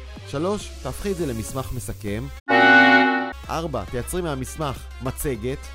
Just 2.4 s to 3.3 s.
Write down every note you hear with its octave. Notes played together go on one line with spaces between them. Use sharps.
A#2 C4 C#4 F#4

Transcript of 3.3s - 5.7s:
ארבע, תייצרי מהמסמך מצגת.